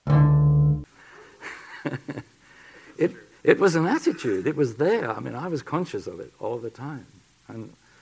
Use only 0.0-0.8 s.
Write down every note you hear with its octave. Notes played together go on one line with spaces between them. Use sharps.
C#2 D3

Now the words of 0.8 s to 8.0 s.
it, it was an attitude, it was there. I mean, I was conscious of it all the time. And